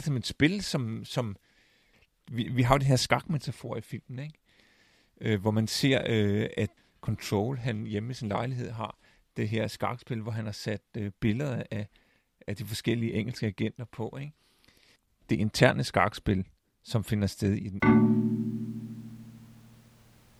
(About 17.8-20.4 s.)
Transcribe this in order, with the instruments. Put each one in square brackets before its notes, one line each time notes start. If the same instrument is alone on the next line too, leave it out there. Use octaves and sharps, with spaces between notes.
[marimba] A#2 D#3 A3 A#3 D4 F#4